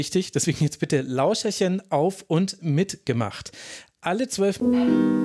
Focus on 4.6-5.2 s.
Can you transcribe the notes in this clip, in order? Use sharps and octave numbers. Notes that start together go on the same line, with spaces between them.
B3
D#3 G3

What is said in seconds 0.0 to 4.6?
wichtig. Deswegen jetzt bitte Lauscherchen auf und mitgemacht. Alle zwölf